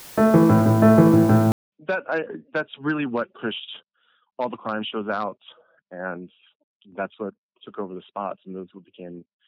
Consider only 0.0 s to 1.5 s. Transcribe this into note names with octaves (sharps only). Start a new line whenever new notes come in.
A3
E3
A2
A2
A3
E3
A2
A2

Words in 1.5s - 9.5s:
that I, that's really what pushed all the crime shows out, and that's what took over the spots, and those became